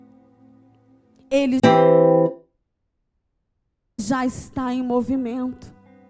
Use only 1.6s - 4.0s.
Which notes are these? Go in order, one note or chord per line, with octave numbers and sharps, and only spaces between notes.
E3 C4 G4 C5